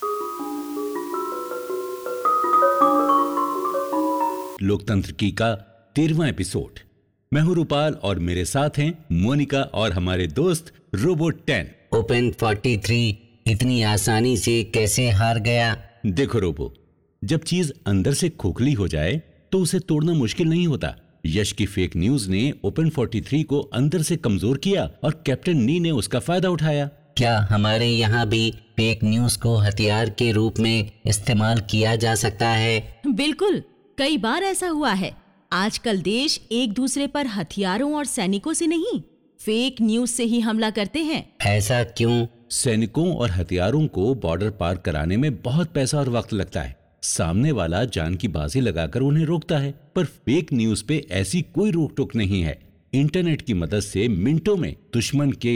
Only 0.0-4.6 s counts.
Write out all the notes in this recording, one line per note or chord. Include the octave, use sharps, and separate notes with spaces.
G#4 D#6
F4
D4
D4
G#4
F4
F#4 E6
B4
B4
F#4
F#4
B4
A#4 D#6
F4
D#6
C#5
D4 D6
A#4
C#6
F4
A#4 C6
F#4
D6
C#5
D#4 B5
A#4
A#5
F#4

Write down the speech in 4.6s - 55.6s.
लोकतंत्र की का तेरवा एपिसोड मैं हूँ रूपाल और मेरे साथ हैं मोनिका और हमारे दोस्त रोबोट टेन ओपन 43 इतनी आसानी से कैसे हार गया? देखो रोबो जब चीज़ अंदर से खोखली हो जाए तो उसे तोड़ना मुश्किल नहीं होता। यश की फेक न्यूज़ ने ओपन 43 को अंदर से कमज़ोर किया और कैप्टन नी ने उसका फ़ायदा उठाया। क्या हमारे यहाँ भी फेक न्यूज़ को हथियार के रूप में इस्तेमाल किया जा सकता है? बिल्कुल कई बार ऐसा हुआ है। आजकल देश एक दूसरे पर हथियारों और सैनिकों से नहीं फेक न्यूज़ से ही हमला करते हैं। ऐसा क्यों? सैनिकों और हथियारों को बॉर्डर पार कराने में बहुत पैसा और वक्त लगता है। सामने वाला जान की बाजी लगाकर उन्हें रोकता है पर फेक न्यूज़ पे ऐसी कोई रोक टोक नहीं है। इंटरनेट की मदद से मिनटों में दुश्मन के